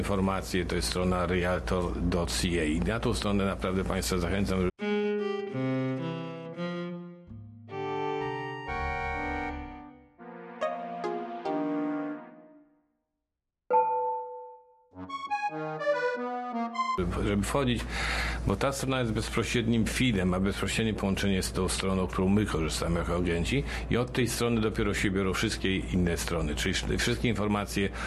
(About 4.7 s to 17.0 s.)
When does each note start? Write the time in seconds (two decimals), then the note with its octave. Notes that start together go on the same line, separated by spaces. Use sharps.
4.80 G#3
5.19 G4
5.50 C3
6.01 E3
6.56 F3
7.27 G#2 A#3
7.69 D3 G4 A4
8.21 C3 D#4 A#5
8.68 D1 C#2 A#4 C#5 F#5 G5
9.13 B3 D4
10.18 F3 A#3 B3
10.61 C#5 D#5 F5
11.04 F4 G#4
11.45 D#3 D4 G4
13.71 B4 A5
14.94 F#2
15.09 C#6
15.30 G#5
15.49 D#3
15.79 D5
15.93 B4
16.17 B3
16.52 A#3
16.74 C6